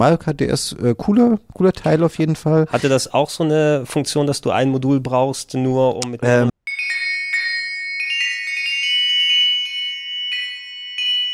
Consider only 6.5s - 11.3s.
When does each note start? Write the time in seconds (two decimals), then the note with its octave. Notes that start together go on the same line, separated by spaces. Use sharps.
6.67 C#7
6.79 D#7
6.90 A#6 C#7
7.33 A#6 C#7
8.00 D#7
8.10 F7
8.20 B6 D#7
8.47 C#7
8.57 D#7
8.66 C#7 F7
8.83 D#7 F#7
9.09 F#7
9.20 F7
9.29 D#7 F#7
9.65 D#7 F#7
10.32 B6 D#7
10.98 D#7 F#7